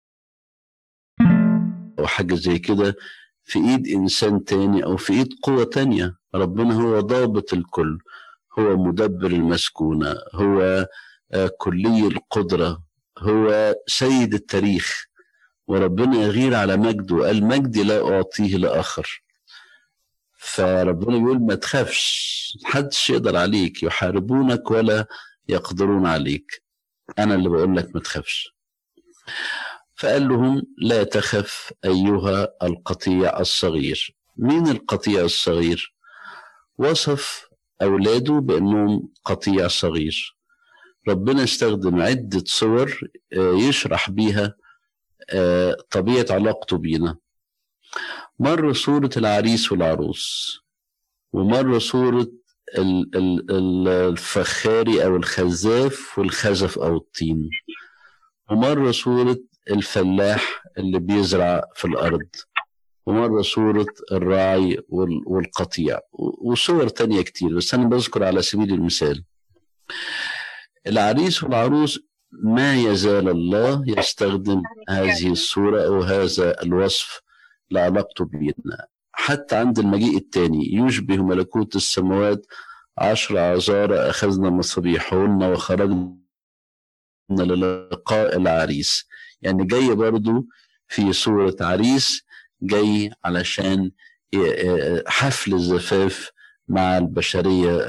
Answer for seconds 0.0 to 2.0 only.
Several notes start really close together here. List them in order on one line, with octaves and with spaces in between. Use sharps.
A#3 F3 A3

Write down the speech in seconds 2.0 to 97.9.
أو حاجة زي كده في إيد إنسان تاني أو في إيد قوة تانية. ربنا هو ضابط الكل. هو مدبر المسكونة. هو آه، كلي القدرة. هو سيد التاريخ. وربنا يغير على مجده. قال مجدي لا أعطيه لآخر. فربنا بيقول ما تخافش. محدش يقدر عليك. يحاربونك ولا يقدرون عليك. أنا اللي بقول لك ما تخافش. فقال لهم لا تخف أيها القطيع الصغير. مين القطيع الصغير؟ وصف أولاده بأنهم قطيع صغير. ربنا استخدم عدة صور آه، يشرح بيها آه، طبيعة علاقته بينا. مرة صورة العريس والعروس ومرة صورة الفخاري أو الخزاف والخزف أو الطين. ومرة صورة الفلاح اللي بيزرع في الأرض ومرة صورة الراعي والقطيع وصور تانية كتير بس أنا بذكر على سبيل المثال. العريس والعروس ما يزال الله يستخدم هذه الصورة أو هذا الوصف لعلاقته بينا حتى عند المجيء الثاني يشبه ملكوت السماوات عشر عذارى أخذنا مصابيحهن وخرجنا للقاء العريس يعني جاي برضو في صورة عريس جاي علشان حفل الزفاف مع البشرية